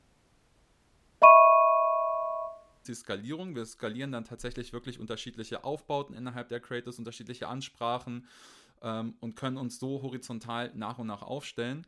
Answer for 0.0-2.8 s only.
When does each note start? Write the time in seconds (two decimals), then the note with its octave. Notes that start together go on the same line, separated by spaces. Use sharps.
1.22 D#5 E5 B5 C#6 D#7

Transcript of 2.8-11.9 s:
die Skalierung. Wir skalieren dann tatsächlich wirklich unterschiedliche Aufbauten innerhalb der Creators, unterschiedliche Ansprachen ähm, und können uns so horizontal nach und nach aufstellen.